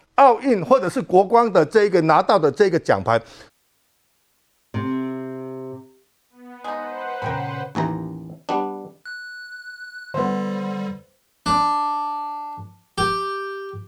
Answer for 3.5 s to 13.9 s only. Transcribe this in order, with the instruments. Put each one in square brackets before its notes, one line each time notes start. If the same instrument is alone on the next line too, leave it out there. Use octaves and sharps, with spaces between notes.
[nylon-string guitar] C3
[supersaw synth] B3
[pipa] G#3 D#4 [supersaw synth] B4 C5 F#5
[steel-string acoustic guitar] A#2 C#3 [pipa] A#4 G5 B5
[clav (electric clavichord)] A1 D#2 E3 A#5
G3 B3 D4
[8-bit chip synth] F#6
[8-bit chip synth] D3 G3 [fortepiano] B3 C5
[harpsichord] D4
G4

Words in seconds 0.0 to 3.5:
奥运或者是国光的这个拿到的这个奖牌，